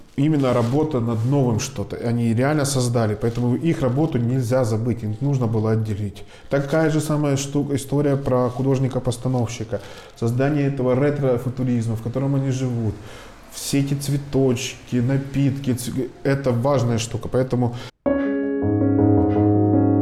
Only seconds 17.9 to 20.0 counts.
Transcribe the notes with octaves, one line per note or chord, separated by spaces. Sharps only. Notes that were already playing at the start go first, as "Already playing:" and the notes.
C#4 C#5
G#3
G#3
G#2
C#4
G#2
G#2
G#2
F#3
C#4